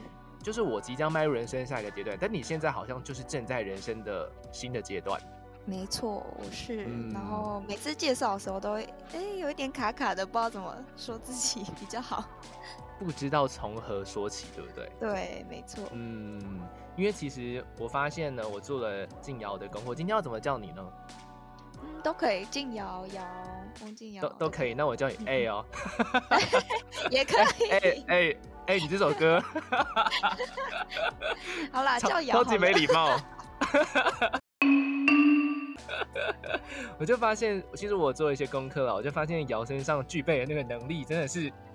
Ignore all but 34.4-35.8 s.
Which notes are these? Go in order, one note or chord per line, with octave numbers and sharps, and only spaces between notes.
C#4
D4